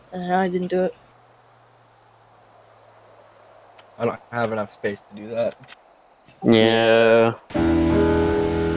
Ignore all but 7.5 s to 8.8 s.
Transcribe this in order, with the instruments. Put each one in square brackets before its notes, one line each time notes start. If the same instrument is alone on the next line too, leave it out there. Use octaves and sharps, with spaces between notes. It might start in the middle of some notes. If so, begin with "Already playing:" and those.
[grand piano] E2 D4 E4
B2 G#3
E2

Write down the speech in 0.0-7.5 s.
and I didn't do it. I don't have enough space to do that. Yeah,